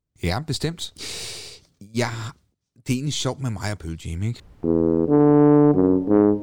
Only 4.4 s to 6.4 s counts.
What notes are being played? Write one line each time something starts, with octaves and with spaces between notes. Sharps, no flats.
E2
D3
F#2
G#2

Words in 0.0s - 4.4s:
Ja, bestemt. Jeg, det er egentlig sjovt med mig og Pearl Jam, ikke?